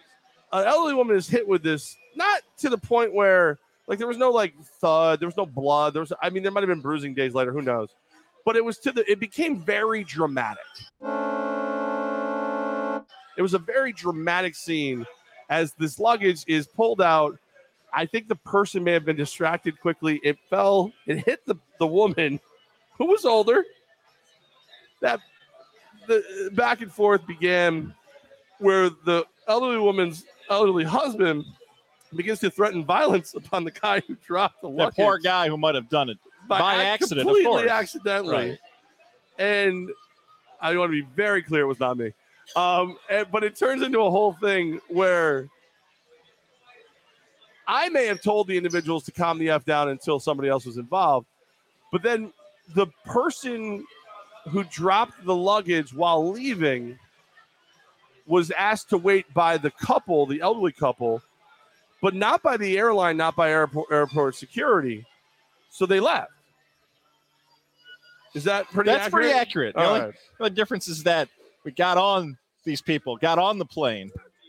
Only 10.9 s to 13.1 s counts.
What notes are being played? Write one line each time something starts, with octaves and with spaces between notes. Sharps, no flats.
A3 C#4 D4 C5